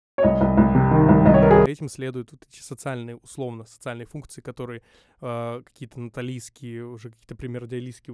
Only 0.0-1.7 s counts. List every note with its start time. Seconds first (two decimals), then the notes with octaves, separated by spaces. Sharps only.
0.18 C#5
0.23 C2 D#5
0.41 C2
0.57 C2
0.75 C3
0.91 D#3
1.09 C2
1.26 C2 D#5
1.34 C#5
1.42 A#4
1.51 G#4